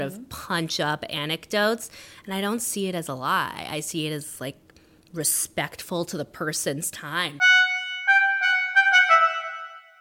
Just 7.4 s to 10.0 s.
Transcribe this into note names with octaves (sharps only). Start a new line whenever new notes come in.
F#5
G5
F#5
G5
F#5
E5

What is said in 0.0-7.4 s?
mm-hmm. of punch up anecdotes, and I don't see it as a lie. I see it as like respectful to the person's time